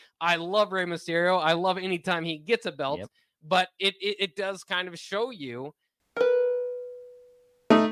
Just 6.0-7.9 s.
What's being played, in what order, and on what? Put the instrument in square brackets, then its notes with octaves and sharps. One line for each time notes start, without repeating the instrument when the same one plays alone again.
[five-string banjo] A#4 B4
[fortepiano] A3 D#4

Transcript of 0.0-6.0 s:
I love Rey Mysterio. I love anytime he gets a belt, Yep. but it, it it does kind of show you,